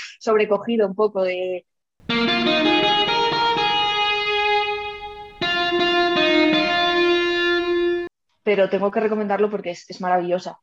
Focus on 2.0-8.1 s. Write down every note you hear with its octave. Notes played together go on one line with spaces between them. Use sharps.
A#3
F4
D#4
G#4
G#4
A#4
A#4
G#4
F4
F4
D#4
F4